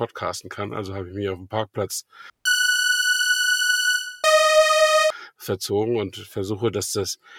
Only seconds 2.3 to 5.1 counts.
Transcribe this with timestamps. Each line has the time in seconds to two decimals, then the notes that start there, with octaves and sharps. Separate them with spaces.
2.45 F#6
4.24 D#5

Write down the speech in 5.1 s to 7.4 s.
verzogen und versuche, dass das,